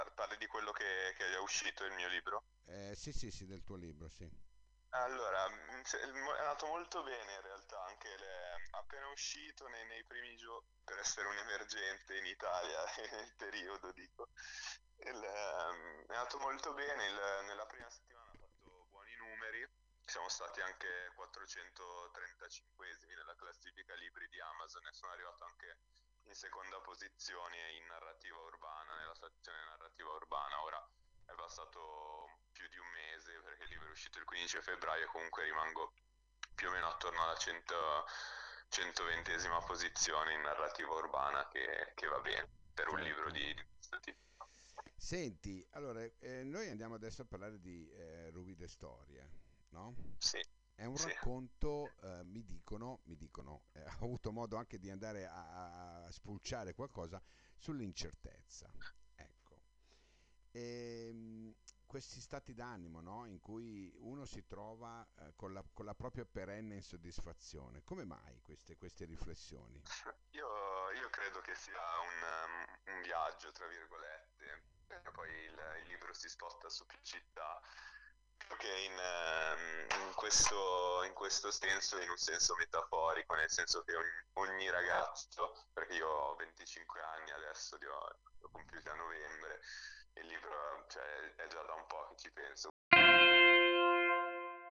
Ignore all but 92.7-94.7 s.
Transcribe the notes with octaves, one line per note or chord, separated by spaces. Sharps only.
F4 C5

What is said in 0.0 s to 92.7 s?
parli di quello che, che, è uscito il mio libro? Eh, sì, sì, sì, del tuo libro, sì. Allora, mm, è andato molto bene in realtà, anche le, appena uscito nei, nei primi giorni per essere un emergente in Italia nel periodo, dico. Il, um, è andato molto bene, il, nella prima settimana ha fatto buoni numeri, siamo stati anche 435esimi nella classifica libri di Amazon e sono arrivato anche in seconda posizione in narrativa urbana, nella sezione narrativa urbana. Ora è passato più di un mese perché il libro è uscito il 15 febbraio e comunque rimango più o meno attorno alla 100 120esima posizione in narrativa urbana che, che va bene per un certo. libro di, di questo tipo. Senti, allora, eh, noi andiamo adesso a parlare di eh, Ruvide Storie, no? Sì. È un sì. racconto, eh, mi dicono, mi dicono eh, ho avuto modo anche di andare a, a spulciare qualcosa sull'incertezza. Ecco. E, ehm, questi stati d'animo no? in cui uno si trova eh, con, la, con, la, propria perenne insoddisfazione. Come mai queste, queste riflessioni? Io, io, credo che sia un, um, un viaggio, tra virgolette, perché poi il, il, libro si sposta su più città. Che in, um, in, questo, in questo senso, in un senso metaforico, nel senso che ogni, ogni ragazzo, perché io ho 25 anni adesso, li ho, ho compiuti a novembre, il libro cioè, è già da un po' che ci penso,